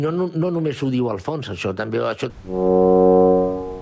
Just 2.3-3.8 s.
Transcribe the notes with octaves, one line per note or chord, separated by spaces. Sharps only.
F#2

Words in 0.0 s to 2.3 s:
no, no, no només ho diu el fons, això també, això